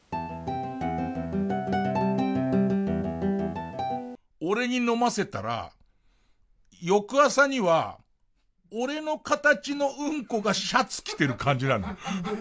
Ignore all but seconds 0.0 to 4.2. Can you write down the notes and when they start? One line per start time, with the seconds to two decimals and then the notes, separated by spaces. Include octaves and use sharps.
0.12 E2 A5
0.29 E2
0.47 C3 G5
0.63 C4
0.81 E2 F#5
0.98 C4
1.15 E2
1.32 G3
1.49 C3 F#5
1.67 G3
1.72 F#5
1.85 C3
1.95 A5
2.01 G3
2.18 C4 G5
2.35 C3
2.52 G3
2.70 G3
2.87 E2
3.04 E2
3.22 G3
3.39 E2
3.55 E2 A5
3.73 C3
3.79 G5
3.90 B3